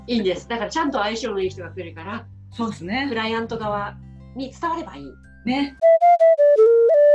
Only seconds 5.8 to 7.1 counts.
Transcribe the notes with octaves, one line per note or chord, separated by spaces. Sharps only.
E5
F5
E5
D5
A4
A#4
E5
D5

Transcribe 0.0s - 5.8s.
いいんです。だからちゃんと相性のいい人が来るからクそうですね。ライアント側に伝わればいい。ね。